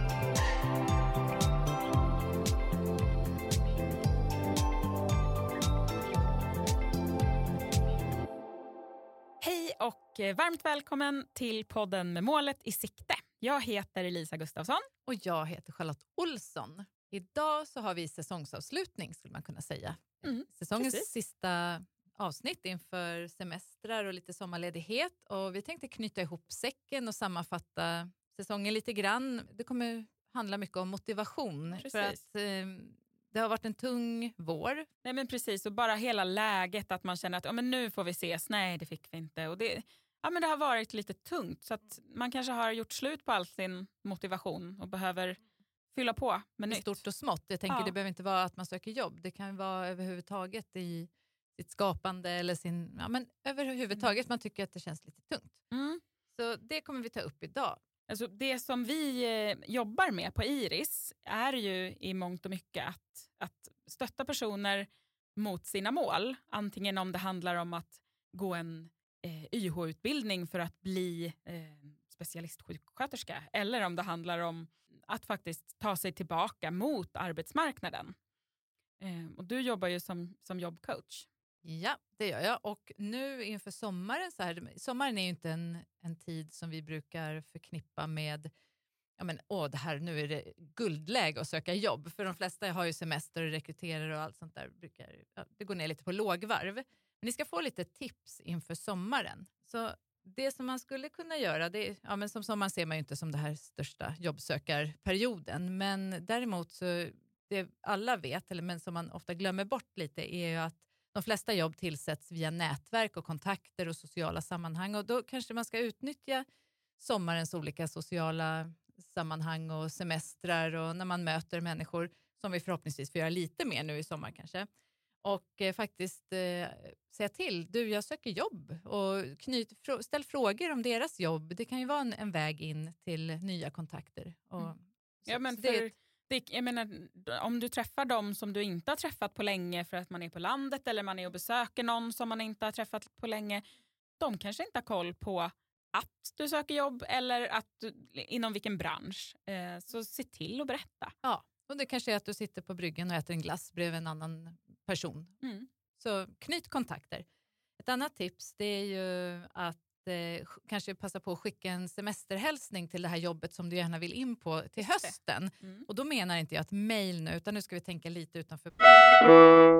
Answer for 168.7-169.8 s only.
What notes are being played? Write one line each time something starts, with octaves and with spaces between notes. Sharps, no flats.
E5 F#5
E3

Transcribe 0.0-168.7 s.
Och eh, varmt välkommen till podden med målet i sikte. Jag heter Elisa Gustafsson. Och jag heter Charlotte Olsson. Idag så har vi säsongsavslutning skulle man kunna säga. Mm, Säsongens precis. sista avsnitt inför semestrar och lite sommarledighet. Och vi tänkte knyta ihop säcken och sammanfatta säsongen lite grann. Det kommer handla mycket om motivation. Precis. För att eh, det har varit en tung vår. Nej men precis och bara hela läget att man känner att ja, men nu får vi ses. Nej det fick vi inte. Och det, ja, men det har varit lite tungt så att man kanske har gjort slut på all sin motivation och behöver fylla på med nytt. Stort och smått. Jag tänker ja. Det behöver inte vara att man söker jobb. Det kan vara överhuvudtaget i sitt skapande eller sin, ja, men överhuvudtaget man tycker att det känns lite tungt. Mm. Så det kommer vi ta upp idag. Alltså det som vi eh, jobbar med på Iris är ju i mångt och mycket att, att stötta personer mot sina mål. Antingen om det handlar om att gå en eh, YH-utbildning för att bli eh, specialistsjuksköterska eller om det handlar om att faktiskt ta sig tillbaka mot arbetsmarknaden. Eh, och du jobbar ju som, som jobbcoach. Ja, det gör jag. Och nu inför sommaren, så här, sommaren är ju inte en, en tid som vi brukar förknippa med ja men, åh, det här, nu är det guldläge att söka jobb. För de flesta har ju semester och rekryterar och allt sånt där. Brukar, ja, det går ner lite på lågvarv. Men ni ska få lite tips inför sommaren. Så det som man skulle kunna göra, det, ja, men som sommaren ser man ju inte som den här största jobbsökarperioden. Men däremot så det alla vet, eller men som man ofta glömmer bort lite, är ju att de flesta jobb tillsätts via nätverk och kontakter och sociala sammanhang och då kanske man ska utnyttja sommarens olika sociala sammanhang och semestrar och när man möter människor som vi förhoppningsvis får göra lite mer nu i sommar kanske. Och eh, faktiskt eh, säga till, du jag söker jobb och knyt, fr ställ frågor om deras jobb. Det kan ju vara en, en väg in till nya kontakter. Och, mm. Ja, men för, det, jag menar, om du träffar dem som du inte har träffat på länge för att man är på landet eller man är och besöker någon som man inte har träffat på länge. De kanske inte har koll på att du söker jobb eller att du, inom vilken bransch. Eh, så se till att berätta. Ja, och det kanske är att du sitter på bryggan och äter en glass bredvid en annan person. Mm. Så knyt kontakter. Ett annat tips det är ju att eh, kanske passa på att skicka en semesterhälsning till det här jobbet som du gärna vill in på till hösten. Mm. Och då menar inte jag ett mejl nu, utan nu ska vi tänka lite utanför